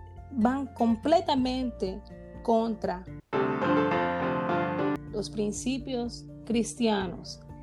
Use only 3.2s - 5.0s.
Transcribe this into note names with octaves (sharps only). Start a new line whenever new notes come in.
D2 C3 G3 A4
G2 D3 F3 C5
A4
F2 F3 F4
D2 C3 F3
G2 D3 F3 F4
D3 G3 D4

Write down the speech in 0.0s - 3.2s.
van completamente contra